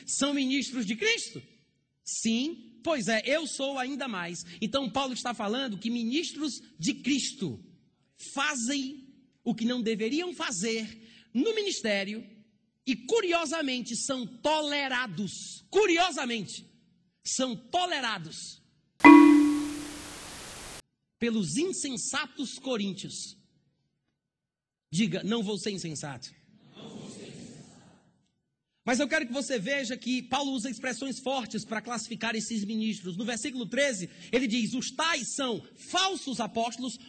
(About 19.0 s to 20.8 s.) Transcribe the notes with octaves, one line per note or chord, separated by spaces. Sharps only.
D4 E4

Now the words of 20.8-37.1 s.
pelos insensatos coríntios. Diga, não vou ser insensato. Mas eu quero que você veja que Paulo usa expressões fortes para classificar esses ministros. No versículo 13, ele diz: os tais são falsos apóstolos,